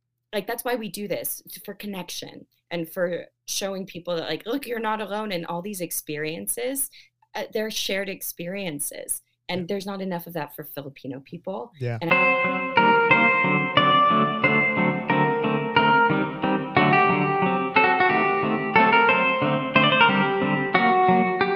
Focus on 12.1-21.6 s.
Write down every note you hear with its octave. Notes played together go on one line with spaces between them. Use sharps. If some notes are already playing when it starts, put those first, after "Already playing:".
F#3 C4 C5
F#3 C4
D#3 G3 A#3 A#4
D#3 G3 A#3 C5
D3 F#3 C4
D3 F#3 C4 D5
D3 F#3 A3
D3 F#3 A3 C5
D3 F#3 A3 C4
D3 F#3 A3 C4 A#4
D3 A3 C4
D3 A3 C4 A#4
D#3 G3 C4
D#3 G3 C4
D3 F#3 A3 F#4
G4
D3 F#3 A3
F#3 C4
F#3 C4 A4
F#4
F#4
D#3 A3 C4 G4
D#3 A3 C4
F#3 A3 C4 A4
A#4
F#3 A3 C4 C5
D3 A3 C4
D3 A3 C4 C5
D5
C5
A#4
D3 G3 C4 G4
D3 G3 C4
F#3 A#3 F#4
F#3 A#3
G4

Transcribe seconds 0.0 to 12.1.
like that's why we do this for connection and for showing people that like look you're not alone in all these experiences uh, they're shared experiences and there's not enough of that for filipino people yeah and